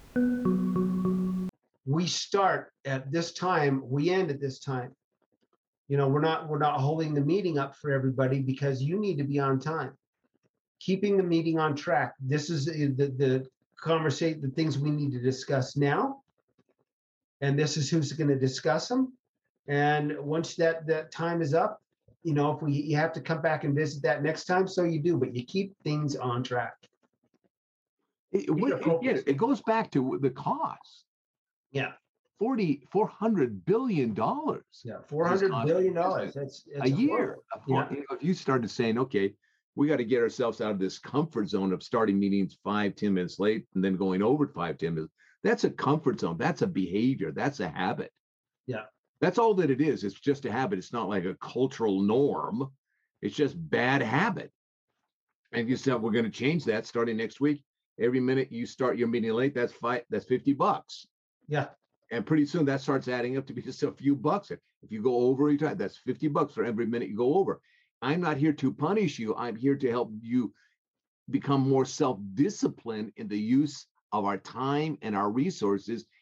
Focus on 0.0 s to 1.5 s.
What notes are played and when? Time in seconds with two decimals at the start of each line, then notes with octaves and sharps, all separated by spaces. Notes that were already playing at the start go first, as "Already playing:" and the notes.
0.16 B3
0.45 F#3
0.76 F#3
1.05 F#3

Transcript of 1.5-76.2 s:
We start at this time, we end at this time. You know, we're not we're not holding the meeting up for everybody because you need to be on time keeping the meeting on track. This is the the conversation, the things we need to discuss now, and this is who's going to discuss them. And once that that time is up, you know, if we you have to come back and visit that next time, so you do. But you keep things on track. It, Yeah, it goes back to the cost. Yeah. 40, 400 billion dollars Yeah, four hundred billion dollars. That's, a that's year. Yeah. If you started saying, okay, we got to get ourselves out of this comfort zone of starting meetings five, ten minutes late and then going over five, ten minutes. That's a comfort zone. That's a behavior. That's a habit. Yeah. That's all that it is. It's just a habit. It's not like a cultural norm. It's just bad habit. And you said we're going to change that starting next week. Every minute you start your meeting late, that's five, that's 50 bucks. Yeah. And pretty soon that starts adding up to be just a few bucks. If you go over each time, that's 50 bucks for every minute you go over. I'm not here to punish you. I'm here to help you become more self-disciplined in the use of our time and our resources